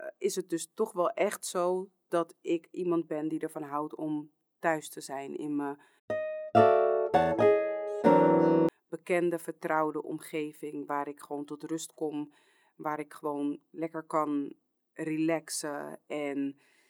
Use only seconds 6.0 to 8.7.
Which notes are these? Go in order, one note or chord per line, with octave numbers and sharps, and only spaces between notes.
D#5
F#4 A4 A#4 D5 E5 F5
E2 C#5 F#5 A5
G#4 D#5 G#5
E2 E3 F#3 C4 D4 A#4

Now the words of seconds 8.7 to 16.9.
bekende, vertrouwde omgeving waar ik gewoon tot rust kom, waar ik gewoon lekker kan relaxen en